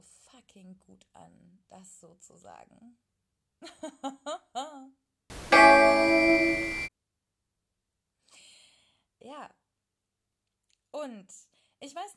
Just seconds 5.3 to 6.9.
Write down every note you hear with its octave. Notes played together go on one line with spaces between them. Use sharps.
A3 C#4 E4 G4 B6 C7 D7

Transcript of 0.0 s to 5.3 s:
fucking gut an, das so zu sagen.